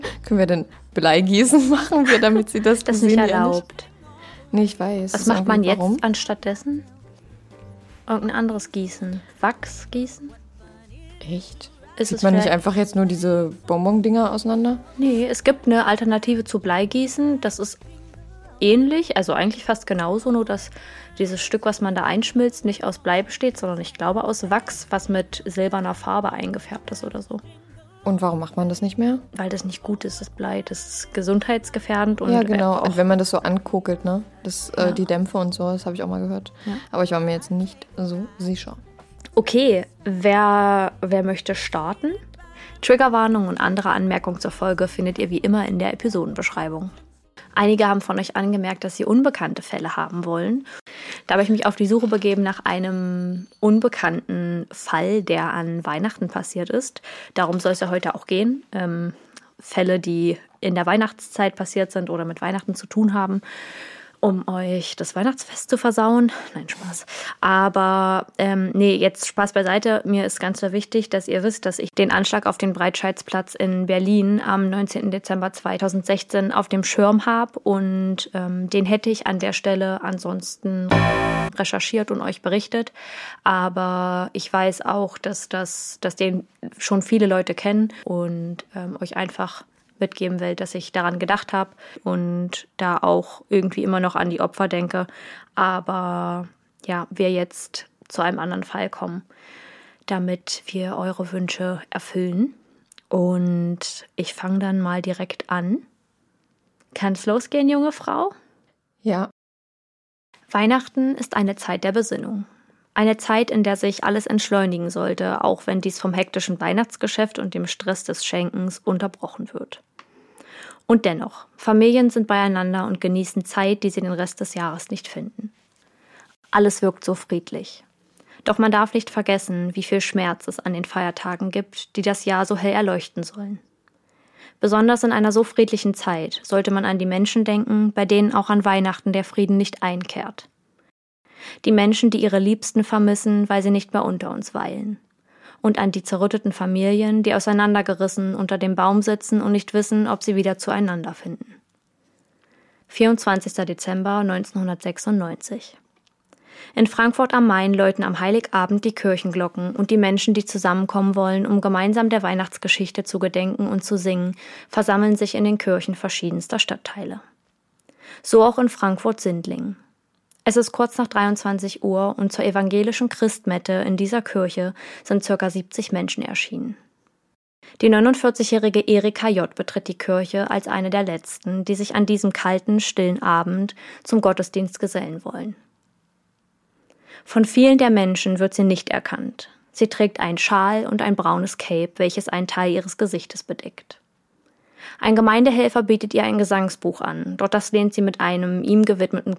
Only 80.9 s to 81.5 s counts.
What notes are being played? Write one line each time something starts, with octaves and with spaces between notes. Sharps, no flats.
A1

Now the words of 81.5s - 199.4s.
recherchiert und euch berichtet. Aber ich weiß auch, dass das, dass den schon viele Leute kennen und ähm, euch einfach mitgeben will, dass ich daran gedacht habe und da auch irgendwie immer noch an die Opfer denke. Aber ja, wir jetzt zu einem anderen Fall kommen, damit wir eure Wünsche erfüllen. Und ich fange dann mal direkt an. Kann es losgehen, junge Frau? Ja. Weihnachten ist eine Zeit der Besinnung. Eine Zeit, in der sich alles entschleunigen sollte, auch wenn dies vom hektischen Weihnachtsgeschäft und dem Stress des Schenkens unterbrochen wird. Und dennoch, Familien sind beieinander und genießen Zeit, die sie den Rest des Jahres nicht finden. Alles wirkt so friedlich. Doch man darf nicht vergessen, wie viel Schmerz es an den Feiertagen gibt, die das Jahr so hell erleuchten sollen. Besonders in einer so friedlichen Zeit sollte man an die Menschen denken, bei denen auch an Weihnachten der Frieden nicht einkehrt. Die Menschen, die ihre Liebsten vermissen, weil sie nicht mehr unter uns weilen und an die zerrütteten Familien, die auseinandergerissen unter dem Baum sitzen und nicht wissen, ob sie wieder zueinander finden. 24. Dezember 1996 in Frankfurt am Main läuten am Heiligabend die Kirchenglocken und die Menschen, die zusammenkommen wollen, um gemeinsam der Weihnachtsgeschichte zu gedenken und zu singen, versammeln sich in den Kirchen verschiedenster Stadtteile. So auch in Frankfurt-Sindlingen. Es ist kurz nach 23 Uhr und zur evangelischen Christmette in dieser Kirche sind ca. 70 Menschen erschienen. Die 49-jährige Erika J. betritt die Kirche als eine der letzten, die sich an diesem kalten, stillen Abend zum Gottesdienst gesellen wollen. Von vielen der Menschen wird sie nicht erkannt. Sie trägt einen Schal und ein braunes Cape, welches einen Teil ihres Gesichtes bedeckt. Ein Gemeindehelfer bietet ihr ein Gesangsbuch an, doch das lehnt sie mit einem ihm gewidmeten